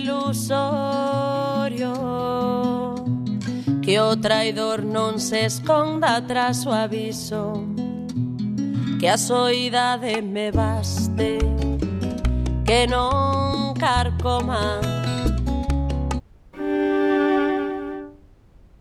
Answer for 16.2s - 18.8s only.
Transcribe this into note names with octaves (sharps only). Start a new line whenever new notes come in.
D4 G4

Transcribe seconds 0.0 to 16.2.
ilusorio. Que o traidor non se esconda tras o aviso que a soidade me baste que non carcoma